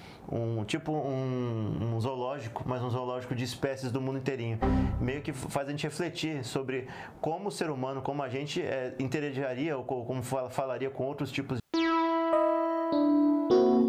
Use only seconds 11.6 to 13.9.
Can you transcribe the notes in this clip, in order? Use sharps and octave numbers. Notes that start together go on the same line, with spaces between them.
E4
D#5
D4
A#3 C4 F#4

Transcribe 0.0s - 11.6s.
um tipo um, um, zoológico, mas um zoológico de espécies do mundo inteirinho. Meio que faz a gente refletir sobre como o ser humano, como a gente é, interagiria ou como falaria com outros tipos